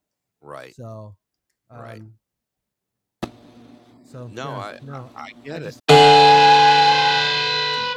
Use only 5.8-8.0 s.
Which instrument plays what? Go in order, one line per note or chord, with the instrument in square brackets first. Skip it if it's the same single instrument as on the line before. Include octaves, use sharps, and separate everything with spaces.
[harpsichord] D3 [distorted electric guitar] B4 C5 [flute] G#5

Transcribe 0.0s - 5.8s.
Right. so Right. um so No, yeah, I- no I i get just it.